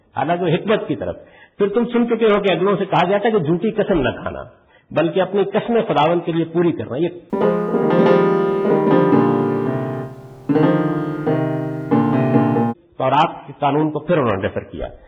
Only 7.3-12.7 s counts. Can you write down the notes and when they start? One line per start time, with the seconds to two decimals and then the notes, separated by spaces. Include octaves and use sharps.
7.33 G3
7.41 F3 G#3
7.68 G#3
7.73 G3 A#3
7.82 D#3
7.90 F3
7.98 G3
8.05 F3 G#3
8.65 G#3
8.70 D#3 G3
8.87 G3
8.91 D3 F3
9.12 A#2 D3
9.66 C3
10.49 D3
10.55 D#3
10.63 D3 F3
11.26 C3 D#3
11.91 A#2 D3
12.13 C3
12.34 A#2 D3
12.55 A#2